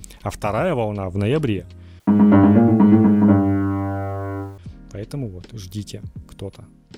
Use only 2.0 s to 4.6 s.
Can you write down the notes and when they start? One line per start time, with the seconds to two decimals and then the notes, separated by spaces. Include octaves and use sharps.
2.07 G#2
2.19 G#2
2.32 G2
2.43 G#2
2.55 A#2
2.68 A2
2.80 G#2
2.92 A2
3.04 G#2
3.22 G#2
3.28 G2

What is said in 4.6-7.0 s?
Поэтому вот, ждите кто-то.